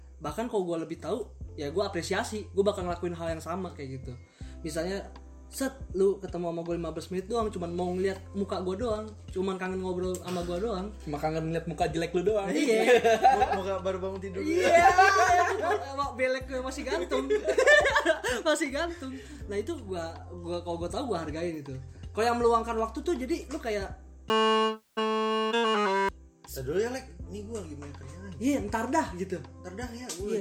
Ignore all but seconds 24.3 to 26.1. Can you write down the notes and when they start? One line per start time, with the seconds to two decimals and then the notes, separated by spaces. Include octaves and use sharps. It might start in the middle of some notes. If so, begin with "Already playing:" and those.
Already playing: A3
24.97 A3
25.53 A#3
25.64 A3
25.75 G#3
25.86 G3